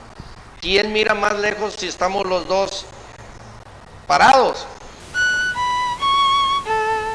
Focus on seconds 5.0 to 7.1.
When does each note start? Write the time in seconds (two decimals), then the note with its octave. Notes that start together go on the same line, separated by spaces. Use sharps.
5.15 F#6
5.55 B5
6.00 C#6
6.67 A4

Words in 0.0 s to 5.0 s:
¿quién mira más lejos si estamos los dos parados?